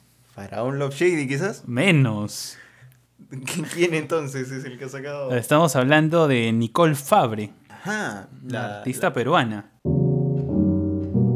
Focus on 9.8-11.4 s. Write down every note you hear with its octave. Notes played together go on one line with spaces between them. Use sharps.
E2 C#3 F#3
F#2 D#3 G3
B2 G3 A#3